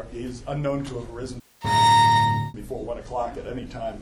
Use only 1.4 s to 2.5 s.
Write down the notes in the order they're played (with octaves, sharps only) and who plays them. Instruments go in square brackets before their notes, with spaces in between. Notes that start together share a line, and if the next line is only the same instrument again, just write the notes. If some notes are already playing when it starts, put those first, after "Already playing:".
[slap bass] D1 G2 [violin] A#5 A#6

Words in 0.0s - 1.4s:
he is unknown to have risen